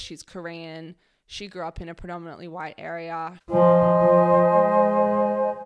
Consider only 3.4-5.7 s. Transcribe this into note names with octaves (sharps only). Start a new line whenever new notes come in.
F3 C5 D#5 G#5
F3
G#3